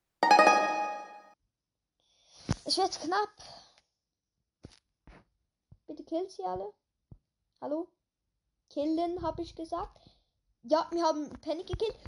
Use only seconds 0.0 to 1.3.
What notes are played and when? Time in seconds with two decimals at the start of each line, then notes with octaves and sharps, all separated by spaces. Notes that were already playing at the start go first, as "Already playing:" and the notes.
0.23 A#5
0.31 G#5
0.39 D#5
0.47 G#5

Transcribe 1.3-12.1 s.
Es wird knapp. Bitte killt sie alle. Hallo? Killen, habe ich gesagt. Ja, wir haben Penny gekillt.